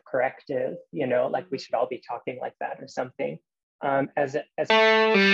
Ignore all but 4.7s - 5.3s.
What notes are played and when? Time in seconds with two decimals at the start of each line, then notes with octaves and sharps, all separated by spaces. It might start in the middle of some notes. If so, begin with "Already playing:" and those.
Already playing: A3
5.14 G3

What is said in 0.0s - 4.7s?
corrective, you know, like we should all be talking like that or something, um, as, a, as